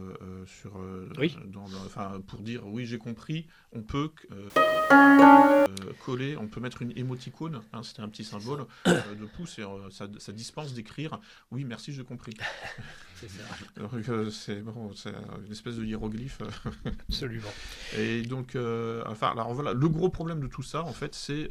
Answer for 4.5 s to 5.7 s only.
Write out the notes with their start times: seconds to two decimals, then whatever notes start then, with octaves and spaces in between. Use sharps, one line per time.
4.56 D#5
4.90 C#4
5.19 D4 C#5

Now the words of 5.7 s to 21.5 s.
coller, on peut mettre une émoticône, hein, c'était un petit symbole de pouce et ça, ça dispense d'écrire oui merci j'ai compris. C'est ça. c'est bon, une espèce de hiéroglyphe. Absolument. Et donc, euh, enfin, alors voilà, le gros problème de tout ça, en fait, c'est